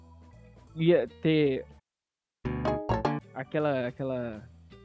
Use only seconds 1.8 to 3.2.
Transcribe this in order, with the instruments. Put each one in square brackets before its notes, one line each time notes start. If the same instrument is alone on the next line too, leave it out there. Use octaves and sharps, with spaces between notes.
[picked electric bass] D2 B2
[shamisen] D#4 G#4
[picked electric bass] A#1 A2 [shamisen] A4 C#5 A#5
[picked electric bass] D3 [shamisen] A#3 C#4 D4